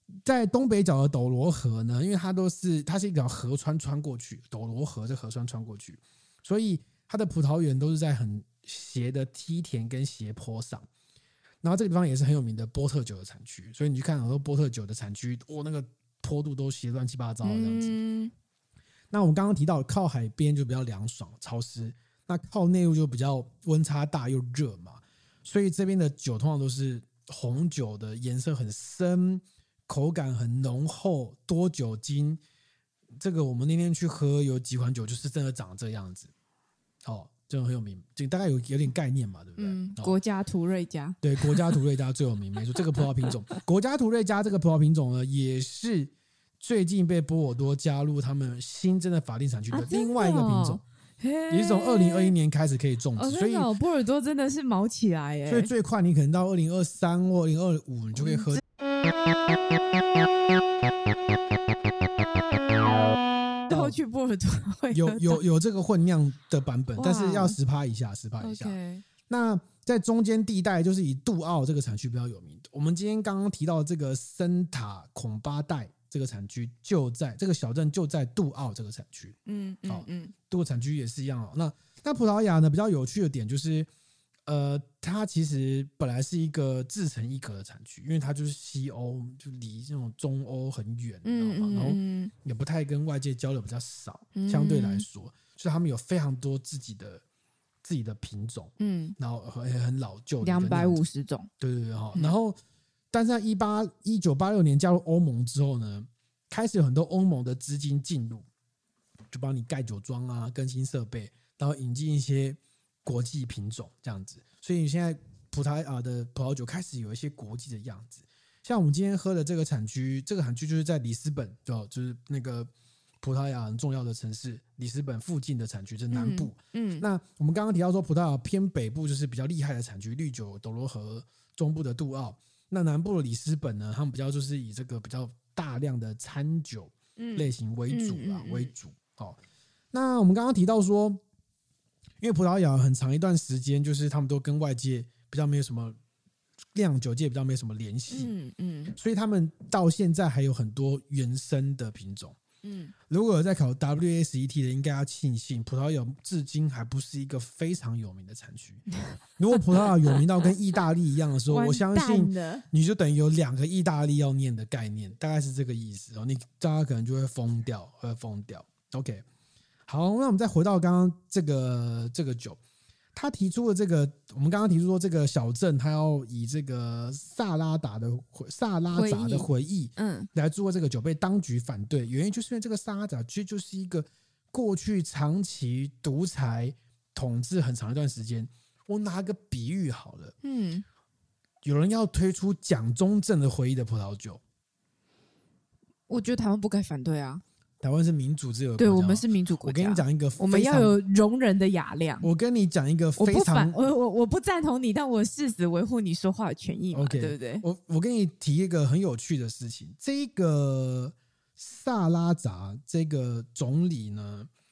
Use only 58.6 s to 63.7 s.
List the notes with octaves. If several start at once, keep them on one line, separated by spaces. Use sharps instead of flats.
C#4
E3
E4
E3
E3 F#4
E3
F#3
E3
F#3
B2 F#4
G#2
F#4
G#2
G#2 F#4
A2
G#2 F#4
F#2
G#2 E4
F#2
G#2 C#4
A2
B3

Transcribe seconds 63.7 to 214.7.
之后去波尔多有有有这个混酿的版本，但是要十趴以下，十趴以下。那在中间地带，就是以杜奥这个产区比较有名。我们今天刚刚提到这个森塔孔巴代这个产区，就在这个小镇就在杜奥这个产区。嗯，好，嗯，杜奥产区也是一样哦。那那葡萄牙呢，比较有趣的点就是。呃，它其实本来是一个自成一格的产区，因为它就是西欧，就离这种中欧很远，你知道吗？然后也不太跟外界交流比较少，相对来说，所以他们有非常多自己的自己的品种，嗯，然后很很老旧，两百五十种，对对对哈。然后，但是在一八一九八六年加入欧盟之后呢，开始有很多欧盟的资金进入，就帮你盖酒庄啊，更新设备，然后引进一些。国际品种这样子，所以现在葡萄牙的葡萄酒开始有一些国际的样子。像我们今天喝的这个产区，这个产区就是在里斯本，哦，就是那个葡萄牙很重要的城市里斯本附近的产区，就是南部。嗯，嗯那我们刚刚提到说，葡萄牙偏北部就是比较厉害的产区，绿酒斗罗河中部的杜奥。那南部的里斯本呢，他们比较就是以这个比较大量的餐酒类型为主啊，为主。好，那我们刚刚提到说。因为葡萄牙很长一段时间，就是他们都跟外界比较没有什么 酿酒界比较没有什么联系，嗯嗯，所以他们到现在还有很多原生的品种，嗯，如果有在考 WSET 的，应该要庆幸葡萄牙至今还不是一个非常有名的产区。如果葡萄牙有名到跟意大利一样的时候，我相信你就等于有两个意大利要念的概念，大概是这个意思哦。你大家可能就会疯掉，会疯掉。OK。好，那我们再回到刚刚这个这个酒，他提出的这个，我们刚刚提出说这个小镇，他要以这个萨拉达的萨拉扎的回忆，嗯，来做这个酒，被当局反对，原因就是因为这个萨拉扎其实就是一个过去长期独裁统治很长一段时间。我拿个比喻好了，嗯，有人要推出蒋中正的回忆的葡萄酒，我觉得台湾不该反对啊。台湾是民主自由，对，我们是民主国家。我跟你讲一个，我们要有容忍的雅量。我跟你讲一个非常，我我我不赞同你，但我誓死维护你说话的权益嘛，okay, 对不对？我我跟你提一个很有趣的事情，这个萨拉扎这个总理呢，